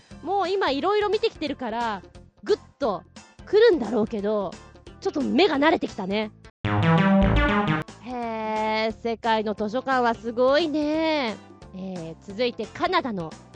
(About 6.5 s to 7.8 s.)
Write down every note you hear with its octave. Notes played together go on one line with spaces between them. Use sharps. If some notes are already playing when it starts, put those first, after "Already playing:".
G#2
E3
G3
A1
D4
G#3
D#3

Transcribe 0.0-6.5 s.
もう今いろいろ見てきてるから、ぐっと来るんだろうけど、ちょっと目が慣れてきたね。